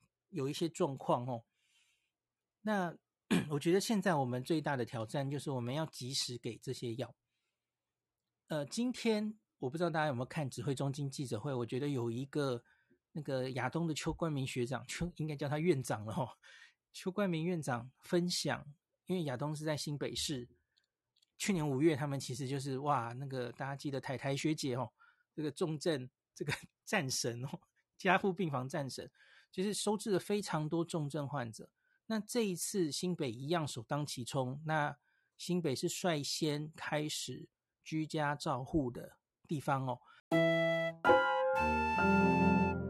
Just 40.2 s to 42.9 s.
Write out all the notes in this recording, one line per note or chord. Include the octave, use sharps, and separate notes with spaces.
E3 E5
C5 G#5 B5 F6
D#2 A5
F2 C3 G3 F6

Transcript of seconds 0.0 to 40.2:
有一些状况哦。那我觉得现在我们最大的挑战就是我们要及时给这些药。呃，今天我不知道大家有没有看指挥中心记者会，我觉得有一个那个亚东的邱冠明学长，邱应该叫他院长了哈。邱冠明院长分享，因为亚东是在新北市，去年五月他们其实就是哇，那个大家记得台台学姐哦，这个重症这个战神哦，加护病房战神，就是收治了非常多重症患者。那这一次新北一样首当其冲，那新北是率先开始居家照护的地方哦。